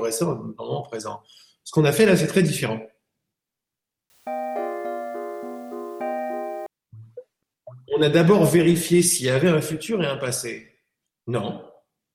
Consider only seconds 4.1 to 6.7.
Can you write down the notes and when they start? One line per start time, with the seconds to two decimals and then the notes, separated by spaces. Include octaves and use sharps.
4.27 B3 D#5 G5
4.56 F4 G#4 D5 F5
4.84 B3 D5 F5
5.14 F4 G#4
5.42 B3
5.71 F4 G#4
6.00 B3 D#5 G5
6.30 F4 G#4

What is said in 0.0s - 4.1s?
rester dans le moment présent. Ce qu'on a fait là, c'est très différent.